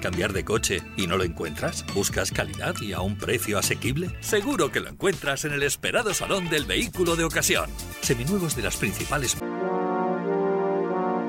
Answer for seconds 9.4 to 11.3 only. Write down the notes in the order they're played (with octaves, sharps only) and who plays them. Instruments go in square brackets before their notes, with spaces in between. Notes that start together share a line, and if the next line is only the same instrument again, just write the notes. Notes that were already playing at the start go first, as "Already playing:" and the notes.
Already playing: [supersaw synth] F3 A#3 D4 F4 A#4
[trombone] F#3
G3
F#3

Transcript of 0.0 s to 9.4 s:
cambiar de coche y no lo encuentras? ¿Buscas calidad y a un precio asequible? Seguro que lo encuentras en el esperado Salón del Vehículo de Ocasión. Seminuevos de las principales